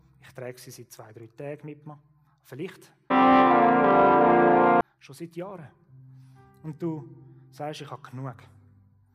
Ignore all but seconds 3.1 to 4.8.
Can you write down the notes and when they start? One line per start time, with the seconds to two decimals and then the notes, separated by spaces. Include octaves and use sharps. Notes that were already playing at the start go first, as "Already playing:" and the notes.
Already playing: F2 D3 G3 C4
3.48 F3 A#3
3.84 G3
4.18 F3 A#3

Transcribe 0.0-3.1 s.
ich trage sie seit zwei, drei Tagen mit mir. Vielleicht